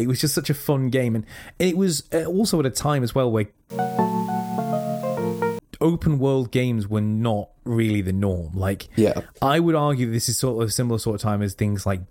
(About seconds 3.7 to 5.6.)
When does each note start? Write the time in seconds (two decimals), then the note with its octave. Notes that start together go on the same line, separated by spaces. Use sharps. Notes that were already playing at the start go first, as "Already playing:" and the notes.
Already playing: C3 F#3 A3 A#4 C#5
3.79 F#5
3.98 A#2 F#3 A3 A5
4.29 F#5
4.58 C#3 F3 A3 F5
4.73 D#5
5.03 C5
5.17 A2 F3 A3 A#4
5.42 A#4